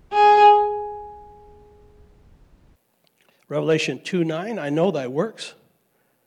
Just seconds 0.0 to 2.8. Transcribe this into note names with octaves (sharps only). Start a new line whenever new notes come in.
G#4